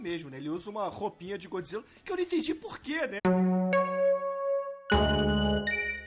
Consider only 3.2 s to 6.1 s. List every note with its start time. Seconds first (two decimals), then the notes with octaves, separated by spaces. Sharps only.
3.25 F#3
3.73 C#5
4.90 D2 G#3 F#6
5.67 A#6 D7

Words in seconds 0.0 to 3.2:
mesmo, né? Ele usa uma roupinha de Godzilla, que eu não entendi porquê, né?